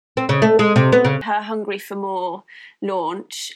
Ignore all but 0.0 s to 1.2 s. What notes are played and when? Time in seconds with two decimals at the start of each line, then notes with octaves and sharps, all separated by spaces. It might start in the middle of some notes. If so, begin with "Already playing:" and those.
0.17 C4
0.29 C#3
0.42 A3
0.59 G#3
0.76 C3
0.92 B3
1.05 C#3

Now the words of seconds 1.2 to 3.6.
Her Hungry for More launch.